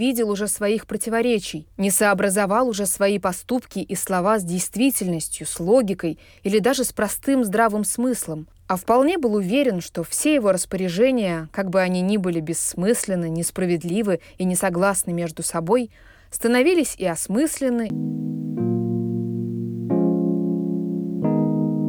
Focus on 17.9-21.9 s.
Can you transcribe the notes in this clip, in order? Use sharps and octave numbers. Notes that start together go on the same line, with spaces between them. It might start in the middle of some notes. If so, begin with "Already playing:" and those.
Already playing: D#3 G#3 B3 D#4
A#2 F#3 A#3 F4
F3 G#3 C#4 F4
D#3 G#3 B3 D#4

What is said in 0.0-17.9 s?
видел уже своих противоречий, не сообразовал уже свои поступки и слова с действительностью, с логикой или даже с простым здравым смыслом, а вполне был уверен, что все его распоряжения, как бы они ни были бессмысленны, несправедливы и не согласны между собой, становились и осмысленны,